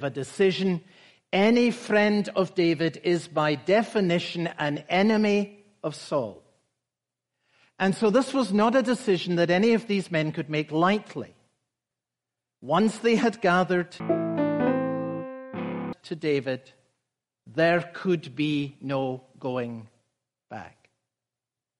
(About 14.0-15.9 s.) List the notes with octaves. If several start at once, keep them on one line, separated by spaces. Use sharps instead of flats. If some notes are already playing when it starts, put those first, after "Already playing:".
Already playing: A2 E3 A3
E4
D4
B3
C4
G#2 F3 B3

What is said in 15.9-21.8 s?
to David, there could be no going back.